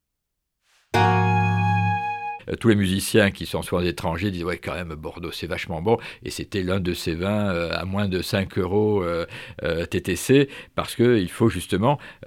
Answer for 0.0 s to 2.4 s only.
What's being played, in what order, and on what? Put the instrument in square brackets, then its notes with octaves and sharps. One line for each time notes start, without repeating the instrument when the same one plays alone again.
[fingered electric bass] G#2 F3 [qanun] A#3 F#4 [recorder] G#5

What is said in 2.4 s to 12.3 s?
tous les musiciens qui sont soit étrangers disent Ouais, quand même, Bordeaux, c'est vachement bon. Et c'était l'un de ces vins à moins de 5 euros TTC parce qu'il faut justement